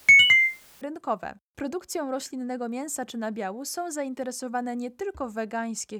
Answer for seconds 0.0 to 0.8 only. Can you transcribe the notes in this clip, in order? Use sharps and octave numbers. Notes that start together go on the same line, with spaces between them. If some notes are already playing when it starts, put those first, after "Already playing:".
C#7
F#7
C7